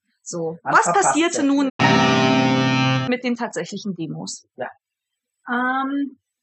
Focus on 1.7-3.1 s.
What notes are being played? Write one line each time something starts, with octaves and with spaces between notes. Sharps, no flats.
A1 G2 C3 A#5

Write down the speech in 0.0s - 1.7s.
So. Man Was passierte nun viel.